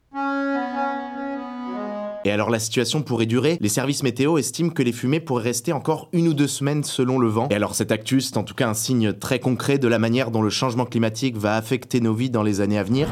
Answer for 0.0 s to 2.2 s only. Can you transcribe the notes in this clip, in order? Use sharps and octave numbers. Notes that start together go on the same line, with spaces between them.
C#4
B3
C#4
B3
C#4
B3
F#3
G#3